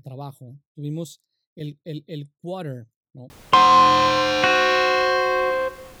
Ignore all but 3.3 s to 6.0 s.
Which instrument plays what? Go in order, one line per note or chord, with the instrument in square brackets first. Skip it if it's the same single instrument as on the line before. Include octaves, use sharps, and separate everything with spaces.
[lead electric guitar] C5 F#5 [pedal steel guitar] C6
[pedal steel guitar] F#4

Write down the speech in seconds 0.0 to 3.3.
trabajo tuvimos el, el, quarter